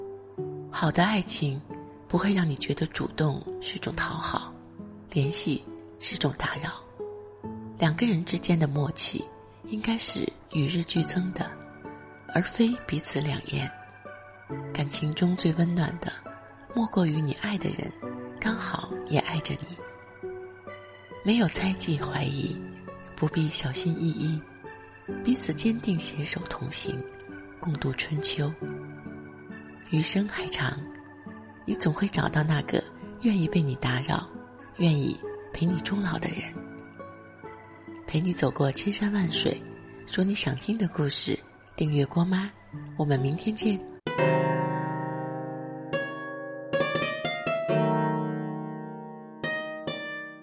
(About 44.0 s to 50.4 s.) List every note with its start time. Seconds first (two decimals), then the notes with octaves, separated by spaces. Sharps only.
44.07 B4
44.18 C3 D#3 F#3 C5
45.93 C#5
46.73 C#5
46.80 D5
46.95 D5
47.02 D#5
47.25 F5
47.47 E5
47.69 D#3 F#3 A3
49.44 D#5
49.87 D5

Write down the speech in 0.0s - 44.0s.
好的爱情，不会让你觉得主动是种讨好，联系是种打扰。两个人之间的默契，应该是与日俱增的，而非彼此两厌。感情中最温暖的，莫过于你爱的人，刚好也爱着你。没有猜忌怀疑，不必小心翼翼，彼此坚定携手同行，共度春秋。余生还长，你总会找到那个愿意被你打扰、愿意陪你终老的人，陪你走过千山万水，说你想听的故事。订阅郭妈，我们明天见，